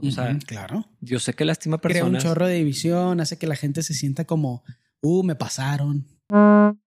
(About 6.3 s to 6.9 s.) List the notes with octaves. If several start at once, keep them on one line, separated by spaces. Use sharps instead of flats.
G#3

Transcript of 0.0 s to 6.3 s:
O sea, claro. Yo sé que lastima personas. Crea un chorro de división, hace que la gente se sienta como, uh, me pasaron.